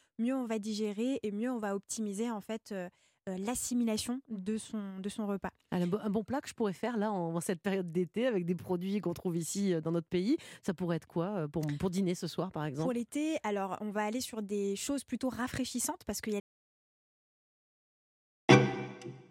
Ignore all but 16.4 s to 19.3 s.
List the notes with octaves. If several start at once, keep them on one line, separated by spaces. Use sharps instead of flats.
C2 D#4 F#4 B4 G5 D6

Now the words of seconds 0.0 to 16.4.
mieux on va digérer et mieux on va optimiser en fait euh, l'assimilation de son, de son repas. Un bon plat que je pourrais faire là en, cette période d'été avec des produits qu'on trouve ici dans notre pays, ça pourrait être quoi pour, pour dîner ce soir par exemple? Pour l'été, alors on va aller sur des choses plutôt rafraîchissantes parce qu'il y a